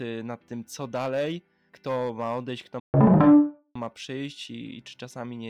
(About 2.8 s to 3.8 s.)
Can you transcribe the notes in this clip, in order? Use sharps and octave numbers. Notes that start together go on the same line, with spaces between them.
C#3
A3
F#3
D#3
D4